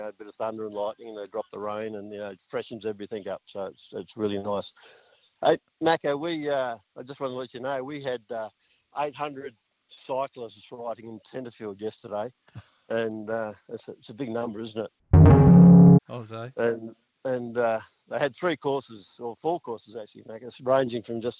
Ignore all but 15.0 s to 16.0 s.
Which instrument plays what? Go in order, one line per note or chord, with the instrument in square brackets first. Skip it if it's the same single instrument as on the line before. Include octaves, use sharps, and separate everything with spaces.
[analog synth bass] F#2 [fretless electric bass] D#3
[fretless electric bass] C#4
[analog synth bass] D#3
[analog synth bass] C#3 [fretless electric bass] C4
[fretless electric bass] F3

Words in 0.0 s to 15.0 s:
know a bit of thunder and lightning and they drop the rain and you know it freshens everything up, so it's it's really nice. Hey, Macca, we uh, I just want to let you know we had uh, 800 cyclists riding in Tenterfield yesterday, and uh, it's, a, it's a big number, isn't it?